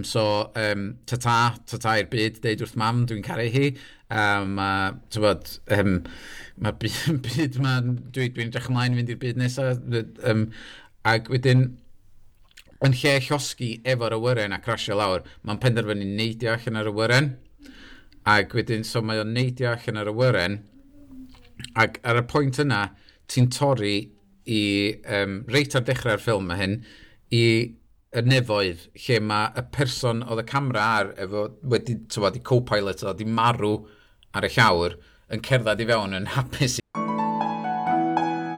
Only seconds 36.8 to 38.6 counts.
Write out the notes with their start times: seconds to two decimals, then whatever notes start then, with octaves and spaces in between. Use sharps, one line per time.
36.95 E3 A3 D4 C#6
37.08 B5
37.18 A5
37.41 G#5
37.64 F#5
37.86 E3 B3 E4 F#5
38.17 G#5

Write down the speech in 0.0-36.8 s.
so, um, ta-ta, ta-ta i'r byd, deud wrth mam, dwi'n caru hi. Um, uh, bod, um, mae byd byd ma, dwi'n dwi drach ymlaen fynd i'r byd nesaf. Um, ac wedyn, yn lle llosgi efo'r awyren a crasio lawr, mae'n penderfynu neidio allan ar awyren. Ac wedyn, so mae o'n neidio allan ar awyren. Ac ar y pwynt yna, ti'n torri i um, reit ar dechrau'r ffilm mae hyn, i y nefoedd lle mae y person oedd y camera ar efo wedi, tywad, i co-pilot oedd di marw ar y llawr yn cerdded i fewn yn hapus